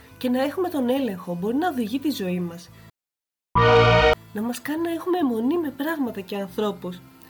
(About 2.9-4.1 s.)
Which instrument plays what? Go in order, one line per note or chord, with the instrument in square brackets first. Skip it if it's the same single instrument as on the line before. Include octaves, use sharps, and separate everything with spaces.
[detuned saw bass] A#1 [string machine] A#4 D#5 F#5 [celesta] B5 D6